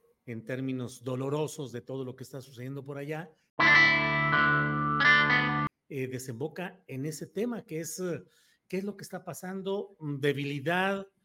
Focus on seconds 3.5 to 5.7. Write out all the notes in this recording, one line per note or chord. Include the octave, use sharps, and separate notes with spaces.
D2 D3 E4
D4
E4
D2 D3
C#4
D2 D3 D4
B3